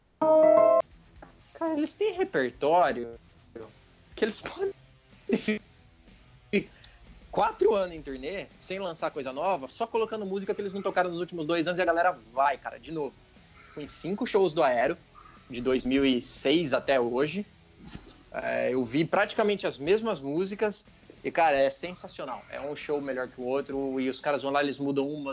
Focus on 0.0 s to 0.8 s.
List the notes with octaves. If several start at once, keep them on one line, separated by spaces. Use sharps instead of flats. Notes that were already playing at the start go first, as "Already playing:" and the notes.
D#4
E5
C5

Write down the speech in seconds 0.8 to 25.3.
Cara, eles têm repertório que eles podem quatro anos em turnê, sem lançar coisa nova, só colocando música que eles não tocaram nos últimos dois anos e a galera vai, cara, de novo. Fui em cinco shows do Aero, de 2006 até hoje. É, eu vi praticamente as mesmas músicas e, cara, é sensacional. É um show melhor que o outro e os caras vão lá, eles mudam uma,